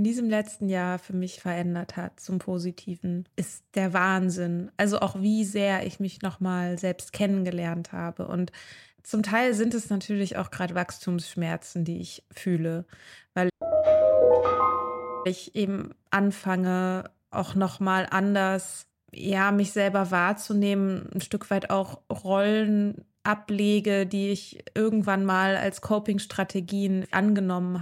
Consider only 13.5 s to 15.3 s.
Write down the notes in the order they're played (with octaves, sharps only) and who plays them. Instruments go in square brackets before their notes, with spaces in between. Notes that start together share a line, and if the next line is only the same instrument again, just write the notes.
[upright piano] E5
D#5
D#5
C5
C5
B4
A5
D#6
C6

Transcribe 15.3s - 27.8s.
ich eben anfange, auch nochmal anders ja, mich selber wahrzunehmen, ein Stück weit auch Rollen ablege, die ich irgendwann mal als Coping-Strategien angenommen